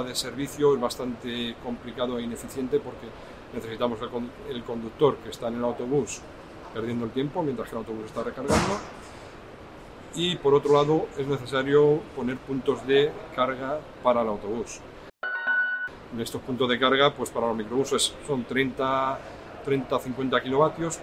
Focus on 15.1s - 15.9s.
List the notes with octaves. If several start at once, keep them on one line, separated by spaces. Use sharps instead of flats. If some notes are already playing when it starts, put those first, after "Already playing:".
F#6
A#5
F#6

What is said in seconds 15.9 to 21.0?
Estos puntos de carga, pues para los microbuses son 30, 30-50 kilovatios,